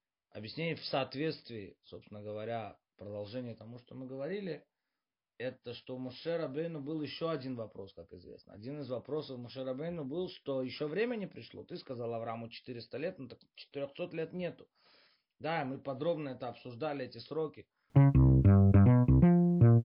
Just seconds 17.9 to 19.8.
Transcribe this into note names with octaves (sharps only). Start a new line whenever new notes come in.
C#3
C2
G2
G2
B2
C2
F3
A#2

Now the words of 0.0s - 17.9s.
объяснений в соответствии, собственно говоря, продолжение тому, что мы говорили, это что у Моше Рабейну был еще один вопрос, как известно. Один из вопросов Моше Рабейну был, что еще время не пришло. Ты сказал Аврааму 400 лет, но так 400 лет нету. Да, мы подробно это обсуждали, эти сроки.